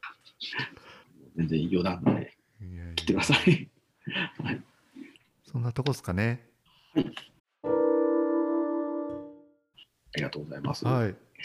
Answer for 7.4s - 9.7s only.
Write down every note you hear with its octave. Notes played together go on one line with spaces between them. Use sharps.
D4 E4 A#4 B4